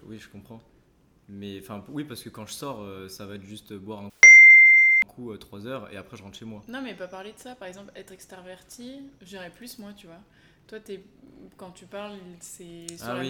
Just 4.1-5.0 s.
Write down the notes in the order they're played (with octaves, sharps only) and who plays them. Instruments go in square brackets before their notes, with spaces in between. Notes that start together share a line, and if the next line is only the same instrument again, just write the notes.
[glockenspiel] C7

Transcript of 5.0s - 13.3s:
coup 3 heures et après je rentre chez moi. Non, mais pas parler de ça. Par exemple, être extraverti, j'irais plus moi, tu vois. Toi, t'es- quand tu parles, c'est sur Ah la oui.